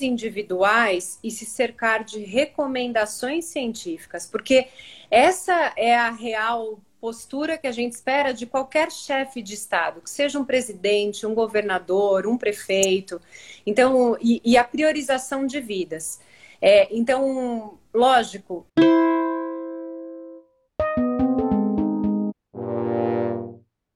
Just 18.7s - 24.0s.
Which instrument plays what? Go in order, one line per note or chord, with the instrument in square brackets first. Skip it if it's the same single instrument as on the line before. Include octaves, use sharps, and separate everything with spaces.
[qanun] E4 C5
[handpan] D#5
B3
C4
A4
G#3
D#4
G#3
[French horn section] G2 A#2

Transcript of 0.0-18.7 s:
individuais e se cercar de recomendações científicas, porque essa é a real postura que a gente espera de qualquer chefe de Estado, que seja um presidente, um governador, um prefeito. Então, e, e a priorização de vidas. É, então, lógico,